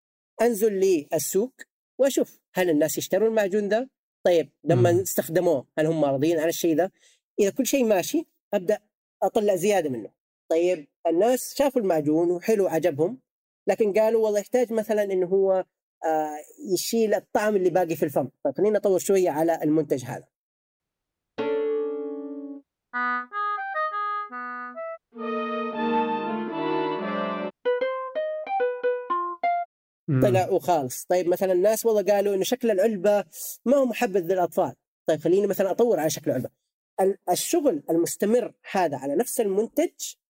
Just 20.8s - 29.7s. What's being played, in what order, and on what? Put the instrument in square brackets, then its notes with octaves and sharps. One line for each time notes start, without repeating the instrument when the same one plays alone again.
[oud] C#4 D4 A4
[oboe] B3
G#4
G5
D#5
G#4
B3
E5
[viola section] A#3 A4 D#5
D#3 G#3 A#3 D#5 A5
A3 F4
D#3 D4 E4 F#4 A5 B5
F#3 G#3 D4 C5 D5 E5
[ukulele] B4
C5
D#5
G5
B4
B4
F4
F5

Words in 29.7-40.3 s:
طلع وخالص، طيب مثلا الناس والله قالوا إنه شكل العلبة ما هو محبذ للأطفال، طيب خليني مثلا أطور على شكل العلبة. الشغل المستمر هذا على نفس المنتج